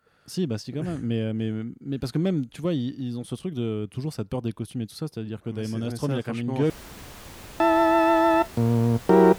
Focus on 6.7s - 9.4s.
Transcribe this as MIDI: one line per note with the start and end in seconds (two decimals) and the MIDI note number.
7.60 8.42 64
7.60 8.42 76
7.60 8.42 81
8.57 8.97 46
9.09 9.32 54
9.09 9.32 64
9.09 9.32 67
9.09 9.32 70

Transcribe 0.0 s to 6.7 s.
Si, bah si, quand même. mais, euh, mais, mais parce que même, tu vois, ils, ils ont ce truc de toujours cette peur des costumes et tout ça, c'est-à-dire que mais Astron, il a quand même une gueule,